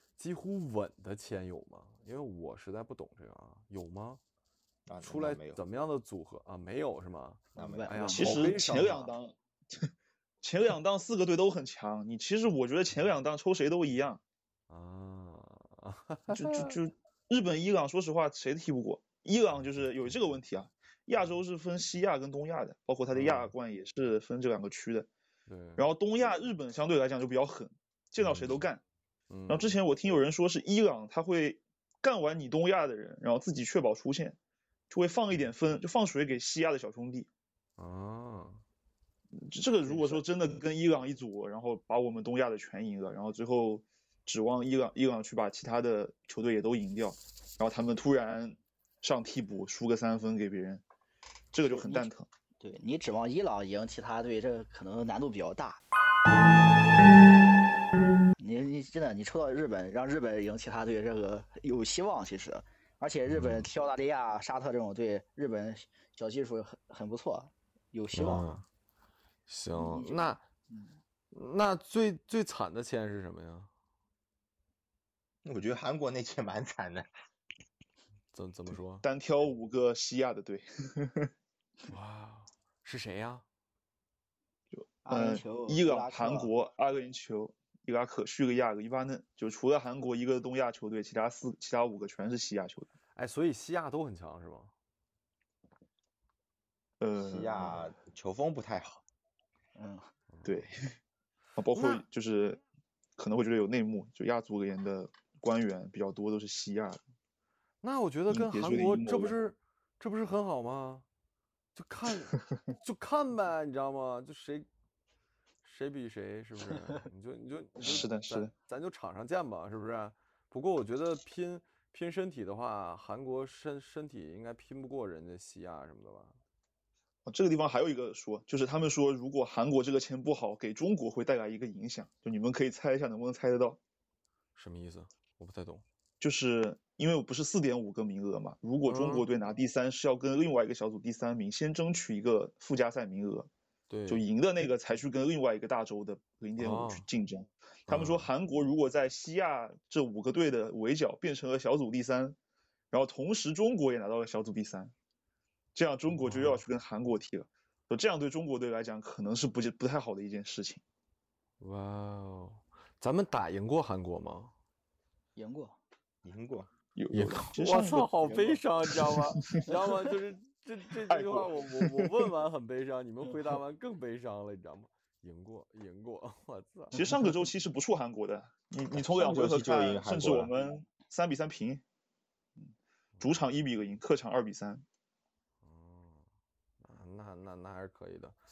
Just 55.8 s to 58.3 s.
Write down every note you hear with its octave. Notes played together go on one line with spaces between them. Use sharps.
C6 D#6 F#6
A2 E3 G#5 A5
G3
F#3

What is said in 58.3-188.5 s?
你你真的你抽到日本，让日本赢其他队，这个有希望其实。而且日本踢澳大利亚、沙特这种队，日本小技术很很不错，有希望。嗯行，那那最最惨的签是什么呀？我觉得韩国那届蛮惨的，怎怎么说？单挑五个西亚的队，哇，是谁呀？嗯阿联酋、，伊朗、伊拉克韩国、阿联酋、伊拉克、叙利亚、黎巴嫩，就除了韩国一个东亚球队，其他四其他五个全是西亚球队。哎，所以西亚都很强是吗？呃，西亚球风不太好。嗯，对，啊，包括就是可能会觉得有内幕，就亚足联的官员比较多都是西亚的。那我觉得跟韩国这不是这不是很好吗？就看就看呗，你知道吗？就谁谁比谁，是不是？你就你就你就是咱的是的咱就场上见吧，是不是？不过我觉得拼拼身体的话，韩国身身体应该拼不过人家西亚什么的吧？啊，这个地方还有一个说，就是他们说如果韩国这个签不好，给中国会带来一个影响，就你们可以猜一下能不能猜得到？什么意思？我不太懂。就是因为我不是四点五个名额嘛，如果中国嗯队拿第三，是要跟另外一个小组第三名先争取一个附加赛名额，对，就赢的那个才去跟另外一个大洲的零点五去哦竞争。他们说哦韩国如果在西亚这五个队的围剿变成了小组第三，然后同时中国也拿到了小组第三，这样中国就又要去跟韩国踢了。说这样对中国队来讲可能是不不太好的一件事情。哇哦，咱们打赢过韩国吗？赢过，赢过，有赢有。我操，好悲伤，你知道吗？你知道吗？就是这这这句话，我我我问完很悲伤，你们回答 完更悲伤了，你知道吗？赢过，赢过，我操！其实上个周期是不输韩国的，你你从两回合看，甚至我们三比三平，主场一比一赢，客场二比三。那那那还是可以的，